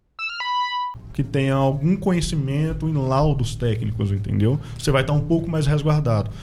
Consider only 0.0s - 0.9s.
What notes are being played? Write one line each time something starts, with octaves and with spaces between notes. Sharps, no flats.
E6
F6
B5